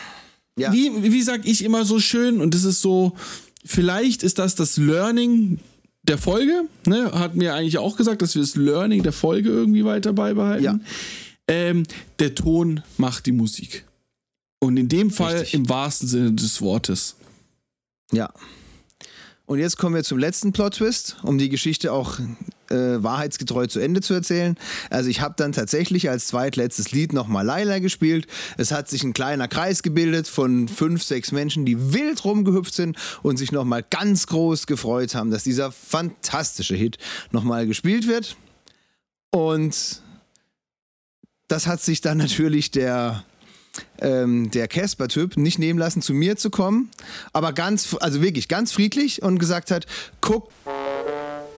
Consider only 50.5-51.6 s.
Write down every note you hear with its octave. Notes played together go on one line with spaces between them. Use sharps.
C#3 A5
C#5
A#4
D3 A4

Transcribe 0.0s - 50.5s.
Ja. Wie, wie sag ich immer so schön, und das ist so, vielleicht ist das das Learning der Folge, ne? Hat mir eigentlich auch gesagt, dass wir das Learning der Folge irgendwie weiter beibehalten. Ja ähm, der Ton macht die Musik. Und in dem Fall Richtig. im wahrsten Sinne des Wortes. Ja. Und jetzt kommen wir zum letzten Plot-Twist, um die Geschichte auch äh, wahrheitsgetreu zu Ende zu erzählen. Also ich habe dann tatsächlich als zweitletztes Lied nochmal Laila gespielt. Es hat sich ein kleiner Kreis gebildet von fünf, sechs Menschen, die wild rumgehüpft sind und sich nochmal ganz groß gefreut haben, dass dieser fantastische Hit nochmal gespielt wird. Und das hat sich dann natürlich der ähm, der Casper-Typ nicht nehmen lassen, zu mir zu kommen, aber ganz, also wirklich ganz friedlich und gesagt hat, guck